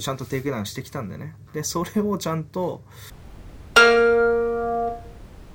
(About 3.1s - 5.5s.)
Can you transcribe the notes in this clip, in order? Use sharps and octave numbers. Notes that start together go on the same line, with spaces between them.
A#3 F6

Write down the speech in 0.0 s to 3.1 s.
ちゃんとテイクダウンしてきたんでね。で、それをちゃんと、